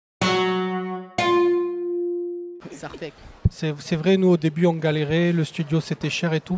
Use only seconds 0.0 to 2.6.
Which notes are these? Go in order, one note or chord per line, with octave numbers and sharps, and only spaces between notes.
F#3
F4